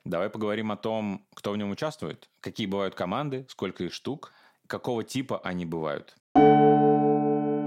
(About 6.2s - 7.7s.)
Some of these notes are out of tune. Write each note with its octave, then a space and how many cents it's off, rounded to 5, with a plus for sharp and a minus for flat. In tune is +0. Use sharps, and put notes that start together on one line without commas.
D3 +0 A3 -15 F#5 +30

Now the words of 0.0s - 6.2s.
Давай поговорим о том, кто в нем участвует, какие бывают команды, сколько их штук– какого типа они бывают?